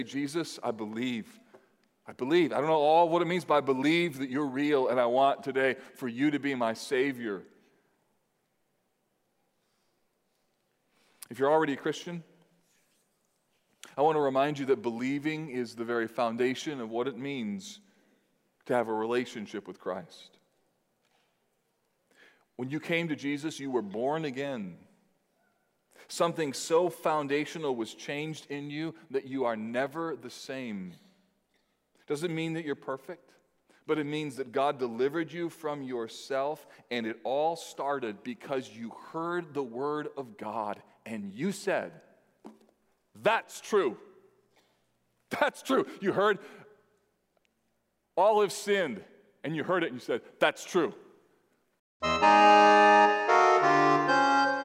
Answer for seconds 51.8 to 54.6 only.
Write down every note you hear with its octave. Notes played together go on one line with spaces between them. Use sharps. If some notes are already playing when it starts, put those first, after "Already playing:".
E2 D#5 C6 E6
G#3 D#4 G#4 D5 G#5 A#5
F#4 A4 A#4 D#5 F5
D3 F4 G4
C#4 C5 G6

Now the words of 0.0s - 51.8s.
Jesus, I believe. I believe. I don't know all what it means, but I believe that you're real, and I want today for you to be my Savior. If you're already a Christian, I want to remind you that believing is the very foundation of what it means to have a relationship with Christ. When you came to Jesus, you were born again. Something so foundational was changed in you that you are never the same. Doesn't mean that you're perfect, but it means that God delivered you from yourself, and it all started because you heard the word of God and you said, That's true. That's true. You heard, all have sinned, and you heard it and you said, That's true.